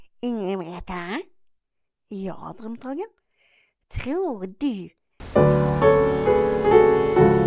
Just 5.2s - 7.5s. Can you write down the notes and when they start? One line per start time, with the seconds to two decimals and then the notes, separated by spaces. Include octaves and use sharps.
5.35 D2 D3 F#3 B4 D5
5.82 A4 C#5
6.26 G#4 B4
6.64 G#4
6.71 F#4 A4
7.16 C#2 C#3 F3 F#4 A4